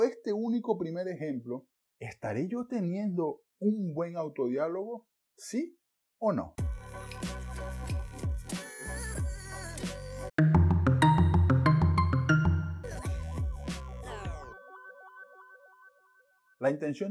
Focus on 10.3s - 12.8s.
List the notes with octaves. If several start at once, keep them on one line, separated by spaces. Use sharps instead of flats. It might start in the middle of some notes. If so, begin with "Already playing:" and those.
D#3
F2
F2
C3
D#3 A#5
F2
F2
C3
D#3 C6
F2
F2 C6
C3
D#3 F6
F2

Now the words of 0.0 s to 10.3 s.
este único primer ejemplo, ¿estaré yo teniendo un buen autodiálogo? ¿Sí o no?